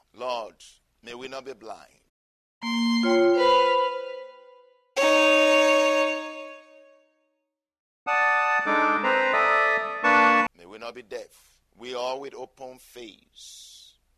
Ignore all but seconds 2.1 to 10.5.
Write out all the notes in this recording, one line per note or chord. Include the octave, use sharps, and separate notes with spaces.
A#3 C6
F4 C#5 G5
B4 C5 F6
D#4 C#5
D5 F#5 A5 D#6
G#3 D4 D#4 A4 D6
C4 B4 C5 A#5
A4 D5 E5 D#6
A#3 D4 B4 A5 C#6